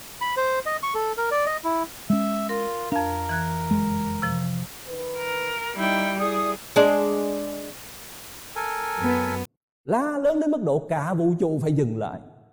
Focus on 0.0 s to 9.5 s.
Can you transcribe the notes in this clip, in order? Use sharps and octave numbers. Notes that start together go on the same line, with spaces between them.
B5
C5
D#5
C#6
A4
A#4
D5
D#5
E4
G#3 C#4 E5
F4 A#4
F2 D4 A#4 F5
E3 F#6 G#6
F#1 G#3
C3 F3
D#3 B4
A#4
G3 D#4 E4 G5
E4 G#4 D5 D#6
G#3 D4
A4 A#4 G#5
F#2 B3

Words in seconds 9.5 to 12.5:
la lớn đến mức độ cả vũ trụ phải dừng lại